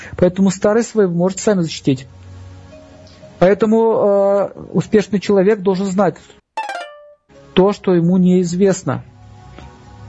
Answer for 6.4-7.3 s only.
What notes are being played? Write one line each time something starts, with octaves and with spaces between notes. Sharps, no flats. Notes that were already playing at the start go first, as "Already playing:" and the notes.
A5
G#5
G5
F5
D5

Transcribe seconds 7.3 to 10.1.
то, что ему неизвестно.